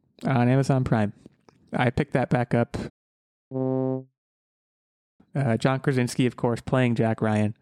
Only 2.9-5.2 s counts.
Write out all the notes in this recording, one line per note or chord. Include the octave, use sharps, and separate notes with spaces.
C3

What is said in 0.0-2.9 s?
on Amazon Prime. I picked that back up.